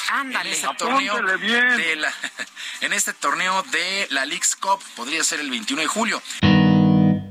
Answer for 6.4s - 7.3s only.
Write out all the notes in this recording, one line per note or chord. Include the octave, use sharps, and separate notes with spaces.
G2 D#3 B3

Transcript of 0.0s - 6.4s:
Ándale. En este torneo de la, en este torneo de la League's Cup podría ser el 21 de julio.